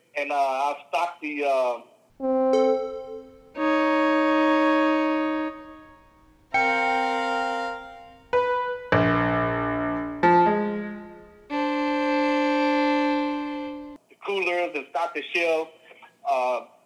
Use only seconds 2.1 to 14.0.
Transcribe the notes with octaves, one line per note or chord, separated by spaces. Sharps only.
C4
A4
D#4 C#5
C4 A#4 F5 G5 C#7
B4
A#1
F3
G#3
D4 C5